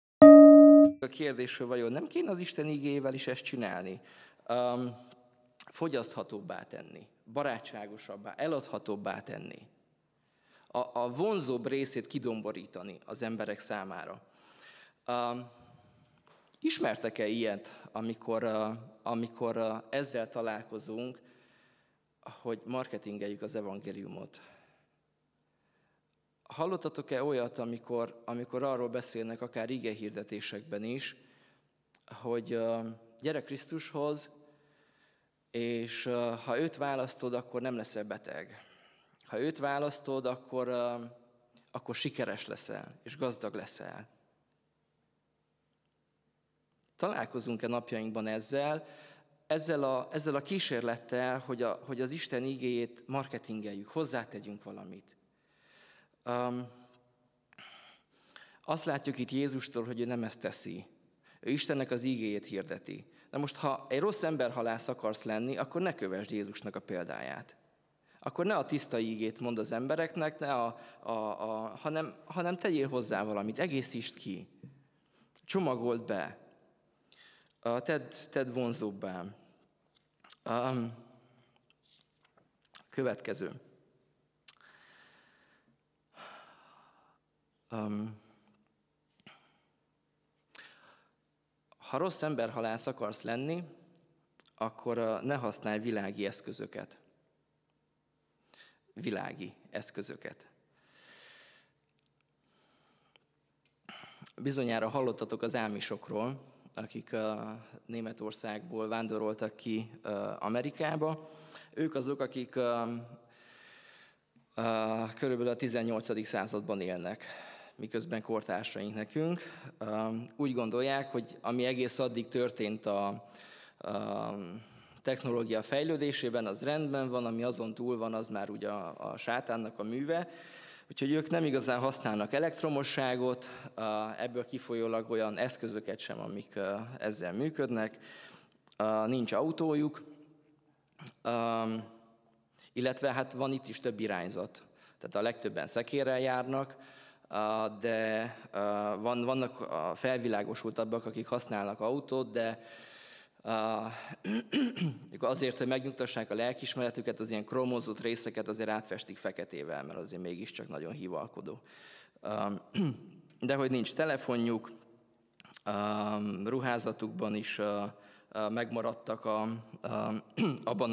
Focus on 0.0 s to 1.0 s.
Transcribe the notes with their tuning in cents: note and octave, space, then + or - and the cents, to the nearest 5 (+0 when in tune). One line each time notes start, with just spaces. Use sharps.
D4 -25 D#5 +0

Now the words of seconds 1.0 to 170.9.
a kérdés, hogy vajon nem kéne az Isten igével is ezt csinálni? Um, fogyaszthatóbbá tenni, barátságosabbá, eladhatóbbá tenni. A, a vonzóbb részét kidomborítani az emberek számára. Ismertek-e ilyet, amikor, amikor ezzel találkozunk, hogy marketingeljük az evangéliumot? Hallottatok-e olyat, amikor, amikor arról beszélnek, akár ige hirdetésekben is, hogy gyere Krisztushoz, és ha őt választod, akkor nem leszel beteg. Ha őt választod, akkor, akkor sikeres leszel, és gazdag leszel. Találkozunk-e napjainkban ezzel, ezzel a, ezzel a kísérlettel, hogy, a, hogy az Isten igéjét marketingeljük, hozzátegyünk valamit. Um, azt látjuk itt Jézustól, hogy ő nem ezt teszi. Ő Istennek az igéjét hirdeti. Na most, ha egy rossz emberhalász akarsz lenni, akkor ne kövesd Jézusnak a példáját. Akkor ne a tiszta ígét mond az embereknek, ne a, a, a, hanem, hanem tegyél hozzá valamit, egészítsd ki. Csomagold be. Tedd, tedd vonzóbbá. Um, következő. Um, ha rossz emberhalász akarsz lenni, akkor ne használj világi eszközöket. Világi eszközöket. Bizonyára hallottatok az álmisokról, akik a Németországból vándoroltak ki Amerikába. Ők azok, akik körülbelül a 18. században élnek, miközben kortársaink nekünk. Úgy gondolják, hogy ami egész addig történt a, a technológia fejlődésében, az rendben van, ami azon túl van, az már ugye a sátánnak a műve, Úgyhogy ők nem igazán használnak elektromosságot, ebből kifolyólag olyan eszközöket sem, amik ezzel működnek, nincs autójuk, illetve hát van itt is több irányzat. Tehát a legtöbben szekérrel járnak, de van, vannak felvilágosultabbak, akik használnak autót, de azért, hogy megnyugtassák a lelkismeretüket, az ilyen kromozott részeket azért átfestik feketével, mert azért mégiscsak nagyon hivalkodó. De hogy nincs telefonjuk, ruházatukban is megmaradtak a, abban